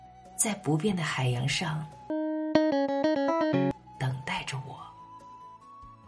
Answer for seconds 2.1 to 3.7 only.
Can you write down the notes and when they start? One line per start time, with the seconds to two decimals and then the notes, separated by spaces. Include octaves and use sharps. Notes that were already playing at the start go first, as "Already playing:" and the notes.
Already playing: D#4
2.55 D#4
2.72 C#4
2.89 C#4
3.04 D#4
3.16 C#4
3.28 E4
3.41 D#4
3.53 C#3 F#3 C#4